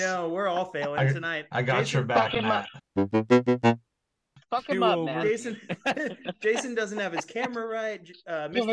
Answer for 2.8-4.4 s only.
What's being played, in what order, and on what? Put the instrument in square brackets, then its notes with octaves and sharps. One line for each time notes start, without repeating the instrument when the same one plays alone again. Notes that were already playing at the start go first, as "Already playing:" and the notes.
[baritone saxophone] G2
A2
B2
B2
A#2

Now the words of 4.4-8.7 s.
Fuck him up, man. Jason Jason doesn't have his camera right. J- Uh, Mr.